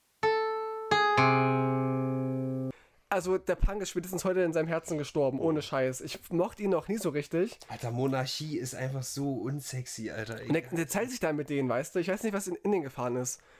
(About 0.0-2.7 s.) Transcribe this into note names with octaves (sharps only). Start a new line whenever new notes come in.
A4
G#4
C3